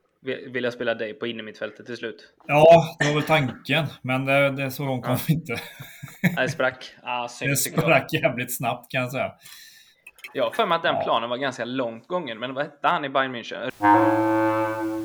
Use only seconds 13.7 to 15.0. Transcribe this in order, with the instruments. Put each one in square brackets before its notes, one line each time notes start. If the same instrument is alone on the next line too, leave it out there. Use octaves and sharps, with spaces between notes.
[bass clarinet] G#2
A2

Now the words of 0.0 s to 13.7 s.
vilja spela dig på innermittfältet till slut. Ja, det var väl tanken. Men det, det så långt kom vi inte. Nej, sprack. Ah, synd, Det tycker jag. sprack jävligt snabbt kan jag säga. Jag har för mig att den Ja. planen var ganska långt gången. Men vad hette han i Bayern München?